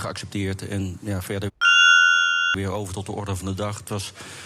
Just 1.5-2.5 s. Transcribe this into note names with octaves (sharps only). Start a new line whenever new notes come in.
F6 F#6 F7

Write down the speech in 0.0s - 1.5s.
geaccepteerd. En ja, verder